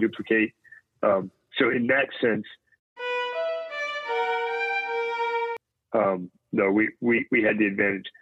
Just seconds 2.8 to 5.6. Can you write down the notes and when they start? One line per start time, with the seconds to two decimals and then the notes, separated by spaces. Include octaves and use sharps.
2.99 B4
3.35 E5
3.70 D5
4.05 A#4 F#5
4.47 G5
4.85 A#4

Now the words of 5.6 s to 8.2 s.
um, no, we, we, we had the advantage